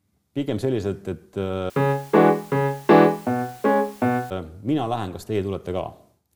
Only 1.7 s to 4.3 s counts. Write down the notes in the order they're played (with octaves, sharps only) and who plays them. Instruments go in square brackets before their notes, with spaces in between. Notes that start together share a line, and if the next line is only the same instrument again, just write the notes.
[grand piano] C#3
E3 G#3 D4 F#4
C#3
E3 G#3 D4 F#4
B2
G#3 C#4
B2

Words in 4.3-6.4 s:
mina lähen, kas teie tulete ka.